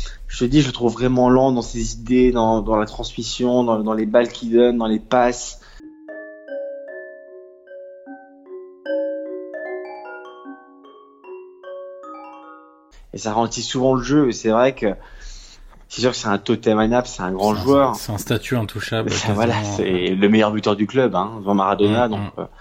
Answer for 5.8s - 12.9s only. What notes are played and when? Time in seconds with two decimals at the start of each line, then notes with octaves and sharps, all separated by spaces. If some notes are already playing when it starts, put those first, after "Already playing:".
Already playing: D#4
6.08 G#4 D#5
6.48 C#4 C#5
6.88 F#4 D#5
7.28 F#4
7.67 C#5
8.06 C#4
8.46 F#4
8.85 D#4 C#5
9.26 F#4
9.54 D#5
9.65 F#4 F#5
9.85 G#5
9.95 G#5
10.05 B4 B5
10.25 C#6
10.45 C#4
10.84 G#4 C#6
11.24 F#4 B5
11.63 C#5 C#6
12.03 D#4 D#6
12.14 G#5
12.24 B5
12.33 C#6
12.43 B4 D#6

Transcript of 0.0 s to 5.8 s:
je te dis, je le trouve vraiment lent dans ses idées, dans, dans la transmission, dans, dans les balles qu'il donne, dans les passes,